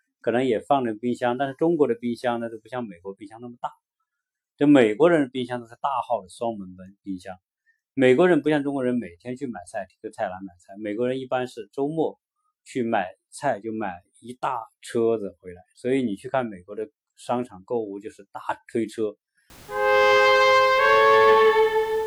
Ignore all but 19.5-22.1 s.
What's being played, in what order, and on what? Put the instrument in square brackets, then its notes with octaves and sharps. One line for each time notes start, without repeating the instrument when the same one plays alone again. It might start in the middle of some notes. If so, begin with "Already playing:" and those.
[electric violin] G#4 [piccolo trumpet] C5
[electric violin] A4 [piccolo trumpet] C#5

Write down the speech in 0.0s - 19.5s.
可能也放着冰箱，但是中国的冰箱呢都不像美国冰箱那么大，这美国人的冰箱都是大号的双门门冰箱，美国人不像中国人每天去买菜提个菜篮买菜，美国人一般是周末去买菜就买一大车子回来，所以你去看美国的商场购物就是大推车。